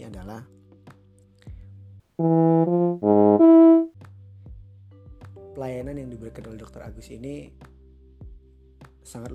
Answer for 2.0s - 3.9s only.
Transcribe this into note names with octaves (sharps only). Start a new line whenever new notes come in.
E3
F3
G#2
E4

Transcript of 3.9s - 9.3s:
pelayanan yang diberikan oleh Dokter Agus ini sangat